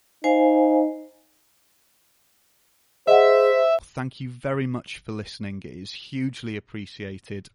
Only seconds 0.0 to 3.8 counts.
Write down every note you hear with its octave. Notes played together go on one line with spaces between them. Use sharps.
D#4 C5 F5 G#5
G#4 C5 D#5 E5 F#5